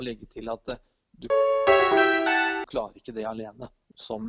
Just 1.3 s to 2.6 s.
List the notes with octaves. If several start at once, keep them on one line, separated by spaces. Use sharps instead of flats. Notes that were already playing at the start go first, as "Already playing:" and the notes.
Already playing: A4 C#5
G4 C#5 E5
F#4
E4 G4
E5 G5
F#5 A5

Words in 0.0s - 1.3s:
legge til at eh, du